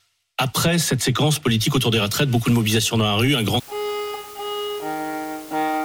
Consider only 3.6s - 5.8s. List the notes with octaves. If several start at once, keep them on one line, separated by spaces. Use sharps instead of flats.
G#4
G#4
D#3
D#3